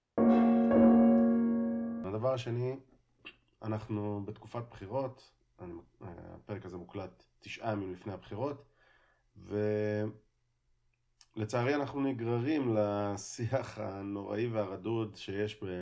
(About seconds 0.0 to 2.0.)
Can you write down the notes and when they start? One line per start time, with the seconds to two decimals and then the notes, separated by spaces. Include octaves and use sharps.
0.18 A#3 F#4 C#5
0.71 A#3 F#4 C#5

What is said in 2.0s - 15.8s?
הדבר השני, אנחנו בתקופת בחירות, אני, הפרק הזה מוקלט תשעה ימים לפני הבחירות, ו... לצערי אנחנו נגררים לשיח הנוראי והרדוד שיש